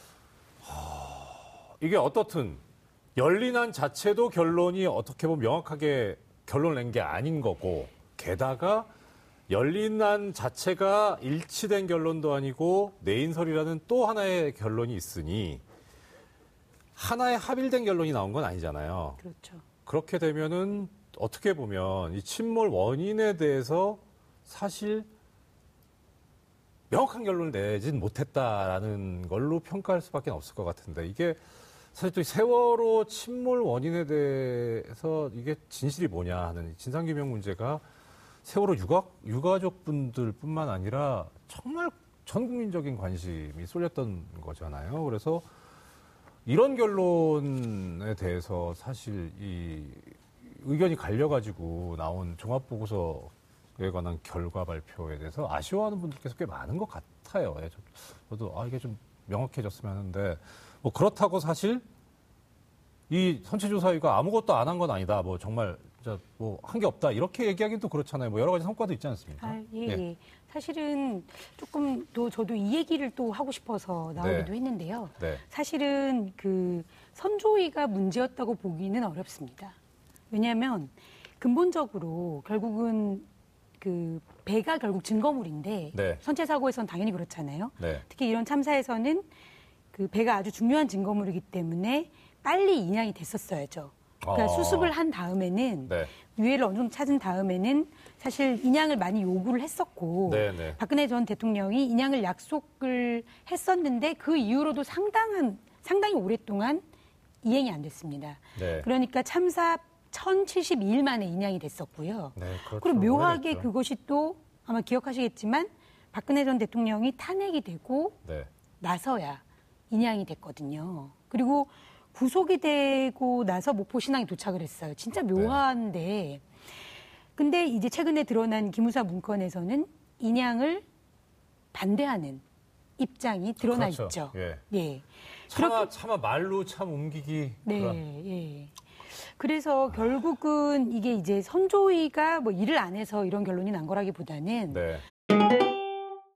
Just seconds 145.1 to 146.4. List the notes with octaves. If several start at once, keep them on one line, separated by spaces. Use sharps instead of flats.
G#3
G#4
B3
G4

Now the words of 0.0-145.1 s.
하, 이게 어떻든 열린한 자체도 결론이 어떻게 보면 명확하게 결론 낸 게 아닌 거고 게다가 열린한 자체가 일치된 결론도 아니고 내인설이라는 또 하나의 결론이 있으니 하나의 합일된 결론이 나온 건 아니잖아요. 그렇죠. 그렇게 되면은 어떻게 보면 이 침몰 원인에 대해서 사실 명확한 결론을 내진 못했다라는 걸로 평가할 수밖에 없을 것 같은데 이게 사실 또이 세월호 침몰 원인에 대해서 이게 진실이 뭐냐 하는 이 진상규명 문제가 세월호 유가, 유가족분들 뿐만 아니라 정말 전 국민적인 관심이 쏠렸던 거잖아요. 그래서 이런 결론에 대해서 사실 이 의견이 갈려가지고 나온 종합보고서에 관한 결과 발표에 대해서 아쉬워하는 분들께서 꽤 많은 것 같아요. 예, 저- 저도 아 이게 좀 명확해졌으면 하는데 뭐 그렇다고 사실 이 선체조사위가 아무것도 안 한 건 아니다. 뭐 정말 뭐한 게 없다 이렇게 얘기하기는 또 그렇잖아요. 뭐 여러 가지 성과도 있지 않습니까? 아, 예, 예. 사실은 조금 또 저도 이 얘기를 또 하고 싶어서 나오기도 네. 했는데요. 네. 사실은 그 선조위가 문제였다고 보기는 어렵습니다. 왜냐하면 근본적으로 결국은 그 배가 결국 증거물인데 네. 선체 사고에선 당연히 그렇잖아요. 네. 특히 이런 참사에서는 그 배가 아주 중요한 증거물이기 때문에 빨리 인양이 됐었어야죠. 그러니까 아. 수습을 한 다음에는 네. 유해를 어느 정도 찾은 다음에는 사실 인양을 많이 요구를 했었고 네, 네. 박근혜 전 대통령이 인양을 약속을 했었는데 그 이후로도 상당한 상당히 오랫동안 이행이 안 됐습니다. 네. 그러니까 참사 1072일 만에 인양이 됐었고요. 네, 그렇죠. 그리고 묘하게 오래됐죠. 그것이 또 아마 기억하시겠지만 박근혜 전 대통령이 탄핵이 되고 네. 나서야 인양이 됐거든요. 그리고 구속이 되고 나서 목포 신항에 도착을 했어요. 진짜 묘한데. 근데 이제 최근에 드러난 기무사 문건에서는 인양을 반대하는 입장이 드러나 그렇죠. 있죠. 예. 예. 차마 차마 말로 참 옮기기 네, 그런 예. 그래서 결국은 이게 이제 선조위가 뭐 일을 안 해서 이런 결론이 난 거라기보다는 네.